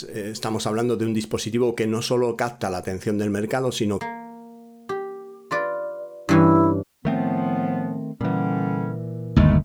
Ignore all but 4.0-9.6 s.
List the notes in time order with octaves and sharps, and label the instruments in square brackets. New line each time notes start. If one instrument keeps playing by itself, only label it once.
[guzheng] A#3
G4
F4 B4 D5
[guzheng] G2 E3 C#4 [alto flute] E4
[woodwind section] A2 F3 B3 [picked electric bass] D#3 A3 C4
[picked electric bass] A#2 E3 [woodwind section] D3 G3 C#4
[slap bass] G1 D#2 [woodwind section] G#3 A3